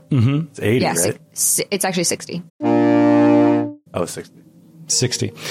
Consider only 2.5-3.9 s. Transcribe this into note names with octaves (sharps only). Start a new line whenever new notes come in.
A#2 D4